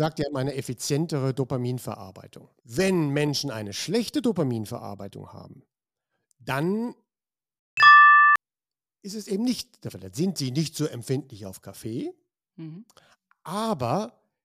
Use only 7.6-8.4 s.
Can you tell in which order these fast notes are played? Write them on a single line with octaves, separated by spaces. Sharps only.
E7 A6 D6